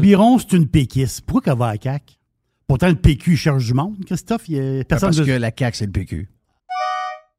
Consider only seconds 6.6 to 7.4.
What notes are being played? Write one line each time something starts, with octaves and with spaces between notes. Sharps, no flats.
D#5 F#5 D6